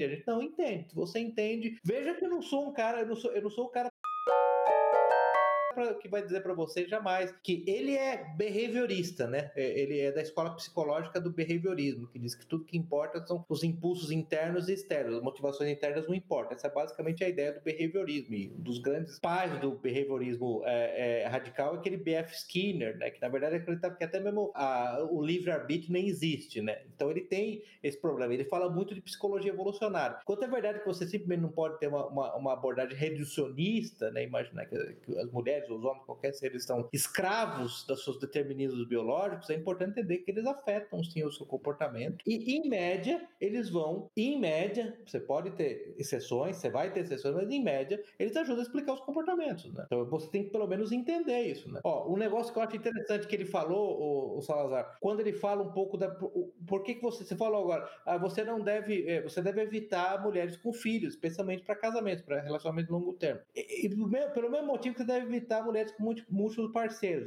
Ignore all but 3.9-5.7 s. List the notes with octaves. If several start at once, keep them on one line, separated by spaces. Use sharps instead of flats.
D#6
B4 C#5 F#5 A5
A4 D5 D#5 G#5 A5
B4 C#5 F5 A5
D#5 F#5 A#5 G6
D5 C#6 B6